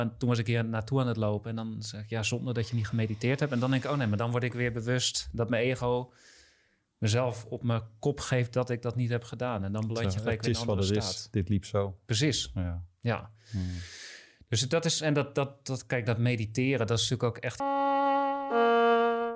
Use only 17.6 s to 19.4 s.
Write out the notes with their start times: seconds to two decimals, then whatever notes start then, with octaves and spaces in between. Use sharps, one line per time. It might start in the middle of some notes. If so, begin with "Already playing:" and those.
Already playing: C#4
18.52 A#3